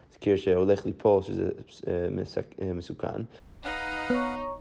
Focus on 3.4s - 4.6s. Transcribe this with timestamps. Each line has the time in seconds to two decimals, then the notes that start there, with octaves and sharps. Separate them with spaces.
3.65 D#4 B4 F5 F#5
4.10 B3 C#5 A#5 C#6